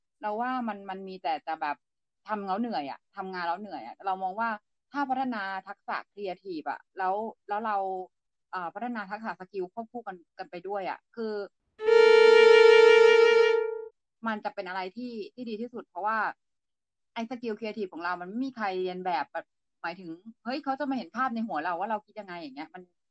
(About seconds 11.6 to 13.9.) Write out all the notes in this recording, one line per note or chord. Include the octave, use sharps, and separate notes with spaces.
A4 A#4